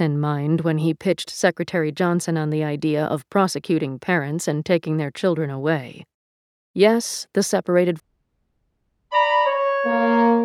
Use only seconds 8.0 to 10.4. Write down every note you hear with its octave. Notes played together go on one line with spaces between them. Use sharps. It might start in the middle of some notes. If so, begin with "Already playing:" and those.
D5 A#5 B5
C#5
A#3